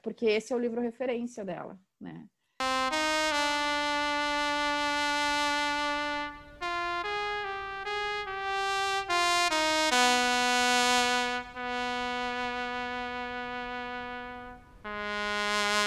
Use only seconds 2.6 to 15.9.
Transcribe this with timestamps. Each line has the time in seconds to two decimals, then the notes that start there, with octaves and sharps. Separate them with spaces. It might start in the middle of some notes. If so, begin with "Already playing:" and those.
Already playing: C4
2.91 D#4
3.32 D4
6.62 F4
7.04 G#4
7.44 G4
7.85 G#4
8.27 G4
9.09 F4
9.51 D#4
9.92 B3
11.57 B3
14.86 G#3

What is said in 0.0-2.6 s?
Porque esse é o livro referência dela, né?